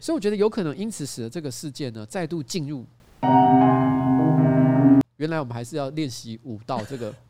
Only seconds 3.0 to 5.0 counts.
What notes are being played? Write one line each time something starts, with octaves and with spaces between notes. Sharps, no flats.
C3 F#5 A#5
C3
C3 G#5 C6
C3
C3
D#3
C3
C3
C#3